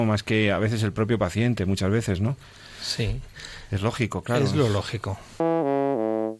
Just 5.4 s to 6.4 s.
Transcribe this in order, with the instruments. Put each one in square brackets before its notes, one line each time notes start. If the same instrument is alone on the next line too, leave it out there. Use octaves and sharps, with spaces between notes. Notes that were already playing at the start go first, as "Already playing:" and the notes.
Already playing: [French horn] E3
C#3
A2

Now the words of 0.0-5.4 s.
Más que a veces el propio paciente, muchas veces, ¿no? Sí. Es lógico, claro. Es lo lógico.